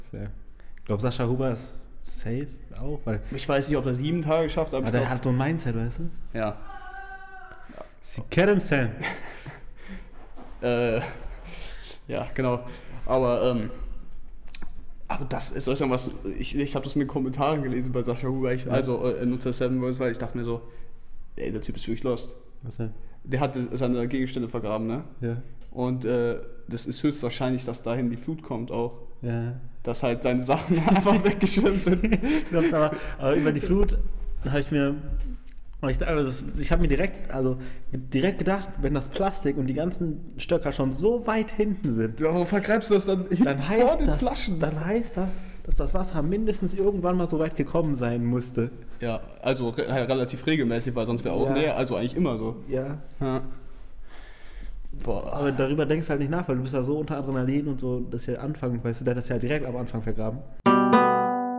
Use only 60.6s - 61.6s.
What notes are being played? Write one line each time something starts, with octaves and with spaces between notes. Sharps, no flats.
B2 G3
B2 B3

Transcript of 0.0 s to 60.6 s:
Safe. Ich glaube, Sascha Huber ist safe auch, weil. Ich weiß nicht, ob er sieben Tage schafft, aber Aber der hat so ein Mindset, weißt du? ja. Sie kennen Sam. Äh, ja, genau. Aber, ähm, aber das ist also was, ich, ich habe das in den Kommentaren gelesen bei Sascha Huber, ich, also äh, in unter Seven Worlds, weil ich dachte mir so, ey, der Typ ist wirklich lost. Was denn? Der hat seine Gegenstände vergraben, ne? Ja. Und äh, das ist höchstwahrscheinlich, dass dahin die Flut kommt auch. Ja. Dass halt seine Sachen einfach weggeschwemmt sind. Ich glaub, aber, aber über die Flut habe ich mir. Ich, also ich habe mir direkt, also direkt gedacht, wenn das Plastik und die ganzen Stöcker schon so weit hinten sind, Ja, warum vergreibst du das dann hinten dann vor heißt, den das, Flaschen? dann heißt das, dass das Wasser mindestens irgendwann mal so weit gekommen sein musste. ja, also re relativ regelmäßig, weil sonst wäre auch Ja. näher, also eigentlich immer so. Ja. Ja. Boah. Aber darüber denkst du halt nicht nach, weil du bist ja so unter Adrenalin und so, das ist ja Anfang, weißt du, der hat das ja direkt am Anfang vergraben.